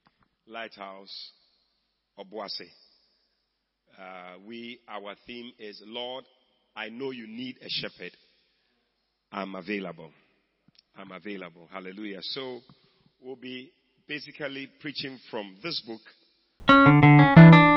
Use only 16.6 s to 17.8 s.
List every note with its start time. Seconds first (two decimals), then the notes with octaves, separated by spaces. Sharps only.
16.69 C#4
16.86 D3
17.03 D3
17.19 C#4
17.37 E3 D4
17.53 D4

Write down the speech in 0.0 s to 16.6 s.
Lighthouse, Obuasi, uh, we, our theme is, Lord, I know you need a shepherd. I'm available. I'm available. Hallelujah. So we'll be basically preaching from this book,